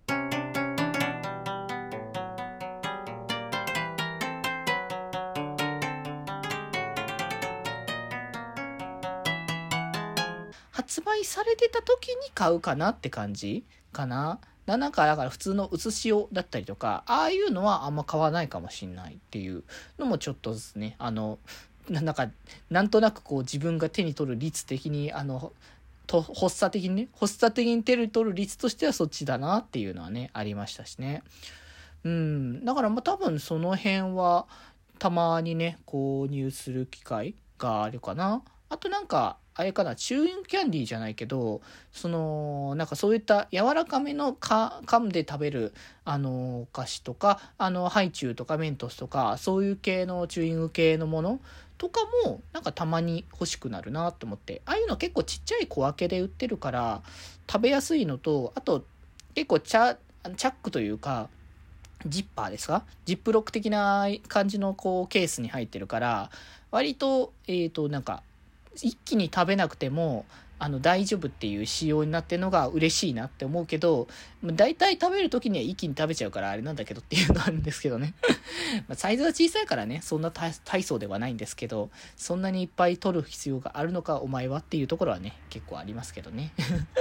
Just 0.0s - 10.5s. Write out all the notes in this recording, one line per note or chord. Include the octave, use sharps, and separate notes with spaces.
C3 C#4
C3 D4
C3 C#4
E3 D4
C#4
B2 D4
G3
G3
B3
A2
F#3
B3
F#3
G3 G#4
A#2
A#3 D5
G3 C5
C5
E3 B4
E3 A#4
C4 A4
C4 C5
F#3 B4
F#3
F#3
D3
D3 A#4
C4 A4
D3
G3
G#4
G#3 G4
A2 F#4
A2 F4
G4
F3 G4
A4
F#3 A4
A#2 A#4
A#2 D#5
B3
A#3
C#4
F#3
F#3
E3 E5
E3 E5
E3 F#5
G#3 A5
F3 G#5